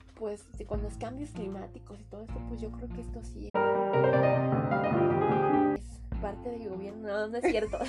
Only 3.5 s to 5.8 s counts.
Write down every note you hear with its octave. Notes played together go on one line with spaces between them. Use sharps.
G3 A#4
G3
C3 A#4
C5
C3 D5
D#5
C3
D2
G3 F5
D#5
D2 F4
G4
D2 G4
G#4
D2 G4
G#4
D3 G4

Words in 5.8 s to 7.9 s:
es parte del gobierno. No, no es cierto.